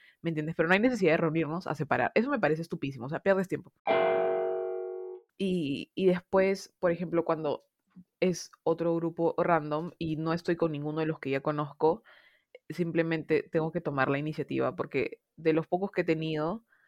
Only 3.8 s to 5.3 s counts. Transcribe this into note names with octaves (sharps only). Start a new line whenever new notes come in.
F#4 G#4 A#4 E5 G5